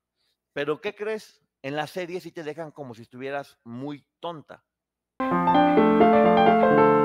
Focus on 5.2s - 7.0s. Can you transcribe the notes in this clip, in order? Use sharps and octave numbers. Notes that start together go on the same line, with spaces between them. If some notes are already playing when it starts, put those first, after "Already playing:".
Already playing: C4
F3
A5
D4 G5
A3
A3 F5
D5
F3 F5
G5
A3 F5
C5
D3
A4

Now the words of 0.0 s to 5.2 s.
Pero ¿qué crees? En la serie sí te dejan como si estuvieras muy tonta.